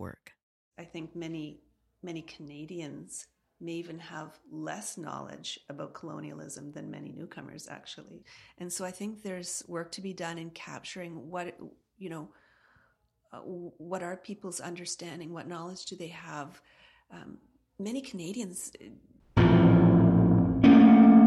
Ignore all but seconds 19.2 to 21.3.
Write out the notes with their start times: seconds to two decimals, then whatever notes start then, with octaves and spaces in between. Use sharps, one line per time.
19.36 A1 F2 A#2 E3
20.64 A3 A#3 C#4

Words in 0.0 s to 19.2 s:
work. I think many, many Canadians may even have less knowledge about colonialism than many newcomers actually. And so I think there's work to be done in capturing what, you know, uh, what are people's understanding? What knowledge do they have? Um, many Canadians uh,